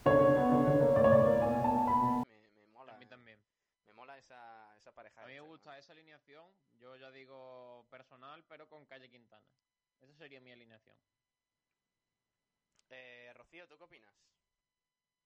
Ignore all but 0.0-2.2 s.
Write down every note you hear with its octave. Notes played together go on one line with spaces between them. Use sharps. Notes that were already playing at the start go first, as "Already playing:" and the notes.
D3 C#5
D3
B3
D3
D3
A#3
A2 D5
C#5
A2 D5
A#3
B2 G#5
B2
A5
A#3
B2 B5
B2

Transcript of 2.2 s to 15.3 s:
Me, me mola. A mí también. Me mola esa, esa pareja. A mí me hecha, gusta esa alineación. Yo ya digo personal, pero con Calle Quintana. Esa sería mi alineación. Eh, Rocío, ¿tú qué opinas?